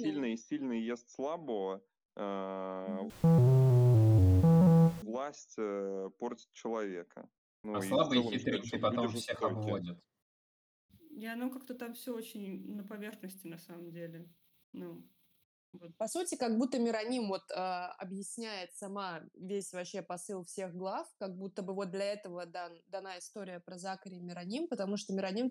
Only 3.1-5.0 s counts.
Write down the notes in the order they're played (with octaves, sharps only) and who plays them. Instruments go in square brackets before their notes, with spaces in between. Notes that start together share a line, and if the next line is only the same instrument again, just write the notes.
[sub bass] E3
B2
C3
B2
A2
F#2
E3
F#3
E3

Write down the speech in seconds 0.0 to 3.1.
сильный, сильный ест слабого, Мгм.